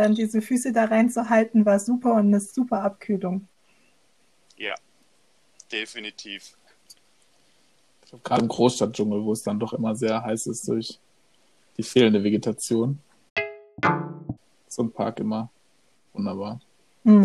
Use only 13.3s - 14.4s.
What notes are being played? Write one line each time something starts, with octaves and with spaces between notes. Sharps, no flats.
G#4 E5
D3 E3 F3 G#3 D4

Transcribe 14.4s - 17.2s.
So ein Park immer wunderbar. Hm.